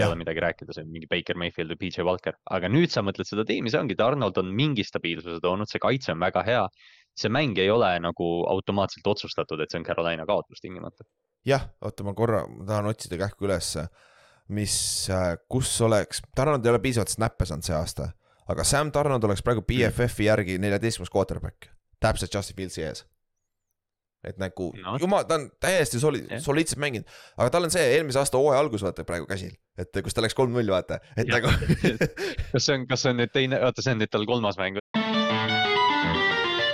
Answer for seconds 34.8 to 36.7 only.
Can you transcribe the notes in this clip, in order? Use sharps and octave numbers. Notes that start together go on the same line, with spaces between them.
A3
D5
A2
F#5
G#4
B5
D4
E2
G4
A#4
F4
D5